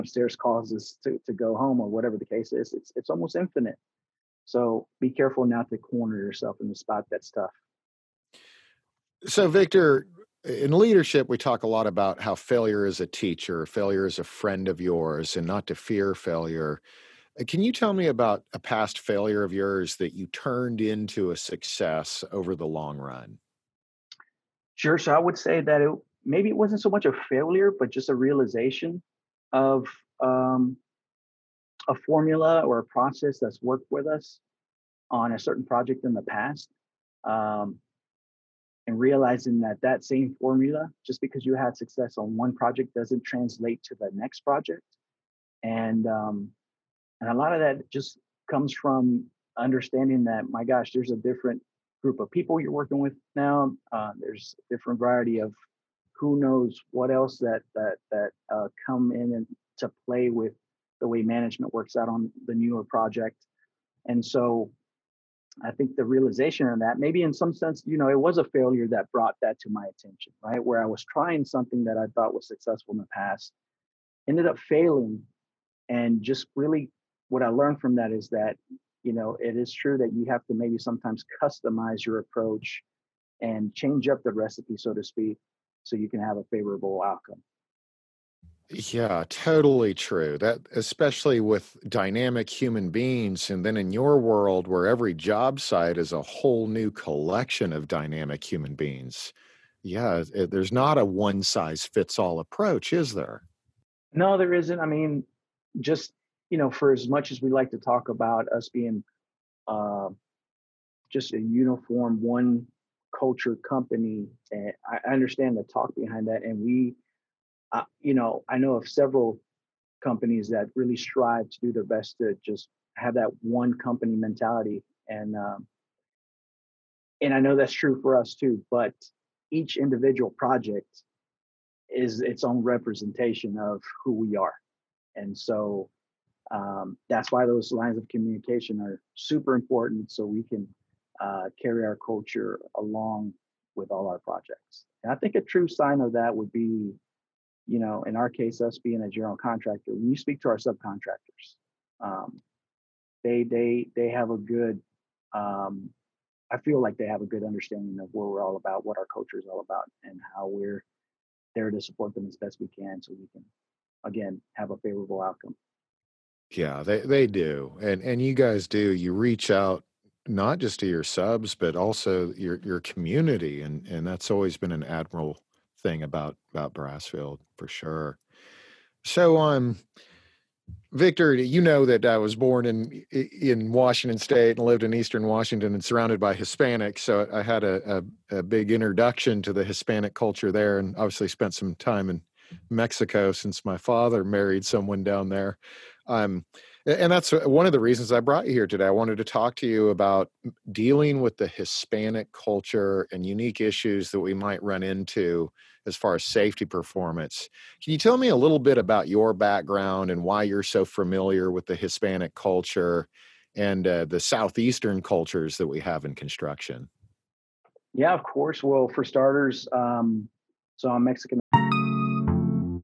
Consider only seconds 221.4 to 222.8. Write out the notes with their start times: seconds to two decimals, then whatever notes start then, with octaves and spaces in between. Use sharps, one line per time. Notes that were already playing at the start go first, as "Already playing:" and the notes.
221.53 C#3 F#3 A3 A#5
221.72 D#6
222.28 F2